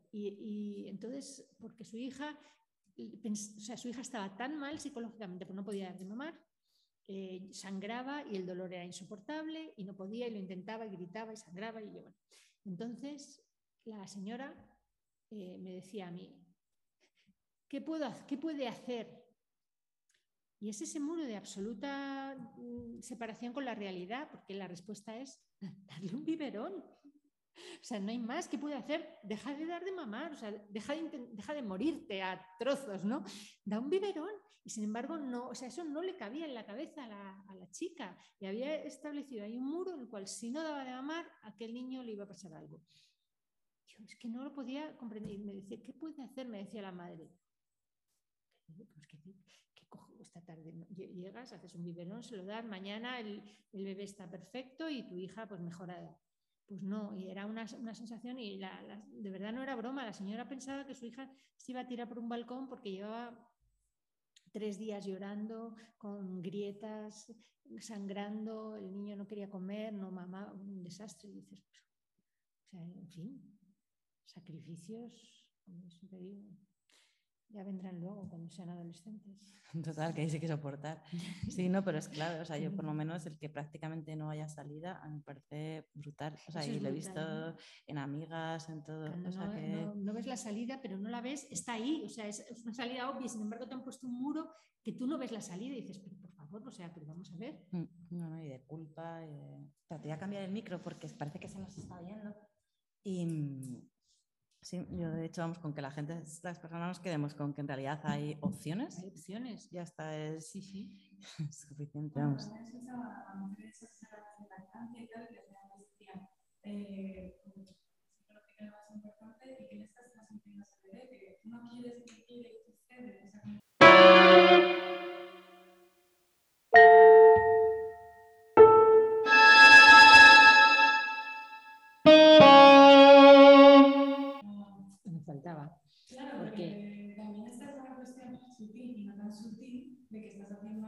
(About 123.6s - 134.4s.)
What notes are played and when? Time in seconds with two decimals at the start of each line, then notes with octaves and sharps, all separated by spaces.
123.81 F#3 E4 F4 C#5 D5
126.74 A4 F5 A#6
128.57 A4
129.28 A5 E6 G#6
132.06 D#4
132.41 C#4